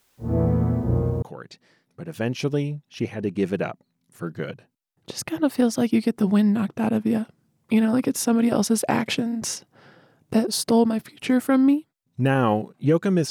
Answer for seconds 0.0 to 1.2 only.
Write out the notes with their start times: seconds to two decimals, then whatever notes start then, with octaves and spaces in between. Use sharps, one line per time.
0.22 A#1 E2 A#2 E3 A3 B3
0.83 B1 F2 D#3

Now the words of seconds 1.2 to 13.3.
court, but eventually she had to give it up for good. Just kind of feels like you get the wind knocked out of you. You know, like it's somebody else's actions that stole my future from me. Now, Yoakum is